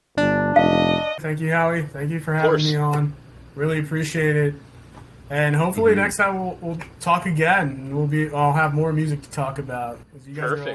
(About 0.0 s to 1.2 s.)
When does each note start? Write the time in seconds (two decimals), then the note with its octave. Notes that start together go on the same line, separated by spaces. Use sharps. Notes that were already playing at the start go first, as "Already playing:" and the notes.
0.18 G1 D4
0.56 F1 D#5 F5